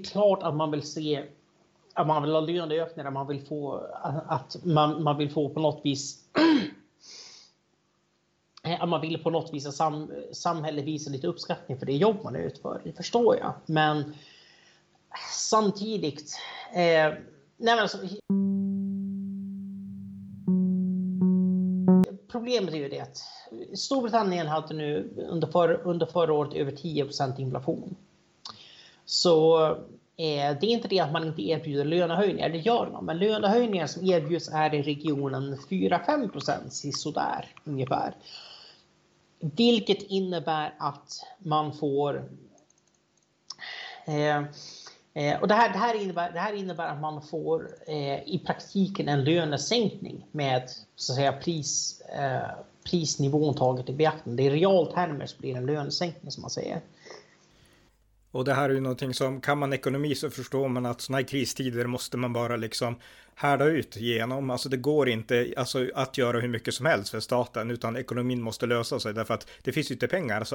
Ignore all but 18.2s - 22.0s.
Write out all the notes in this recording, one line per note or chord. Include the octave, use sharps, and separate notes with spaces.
G3
F#3
F#3
F#3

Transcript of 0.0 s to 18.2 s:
är klart att man vill se att man vill ha löneökningar, man vill få att man, man vill få på något vis att man vill på något vis att sam, samhället visar lite uppskattning för det jobb man utför. Det förstår jag. Men samtidigt. Eh, nej alltså,